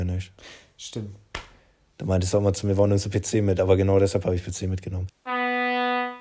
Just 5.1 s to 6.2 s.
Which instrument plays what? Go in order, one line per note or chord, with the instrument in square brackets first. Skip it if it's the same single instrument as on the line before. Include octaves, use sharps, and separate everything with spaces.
[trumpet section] B3